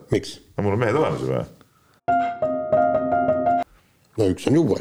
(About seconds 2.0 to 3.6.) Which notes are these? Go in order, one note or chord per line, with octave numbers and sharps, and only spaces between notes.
F5
D#5
D#5
F5
D#5
F5
D#5
F5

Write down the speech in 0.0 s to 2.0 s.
miks? no mul on mehed olemas juba